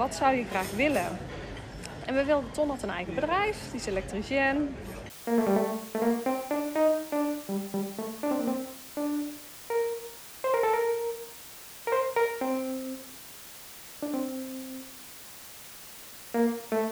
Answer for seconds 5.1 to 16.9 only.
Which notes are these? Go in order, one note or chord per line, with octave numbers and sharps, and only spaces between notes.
A#3
A3
G3
A3
A3
A#3
C4
D4
D#4
D4
G3
G3
A3
D4
C4
A#3
C4
D4
A#4
C5
A#4
A4
A#4
A#4
C5
A#4
C4
D4
C4
A#3
A3